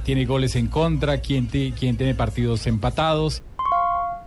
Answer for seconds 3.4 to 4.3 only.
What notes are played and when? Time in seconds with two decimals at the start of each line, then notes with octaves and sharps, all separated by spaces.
3.59 C6
3.66 C#6
3.72 F5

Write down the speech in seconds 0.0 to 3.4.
tiene goles en contra, quién, ti- quién tiene partidos empatados.